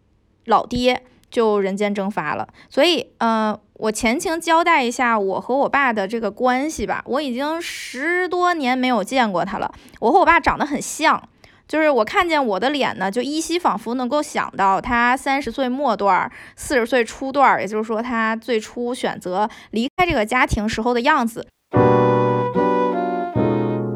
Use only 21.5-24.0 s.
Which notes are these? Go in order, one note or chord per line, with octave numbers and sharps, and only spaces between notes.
B2 G3 A#3 D4 F#4 B4
F#3 B3 D4 G4 B4
F4
B2 G#3 C#4 D#4 F4 A4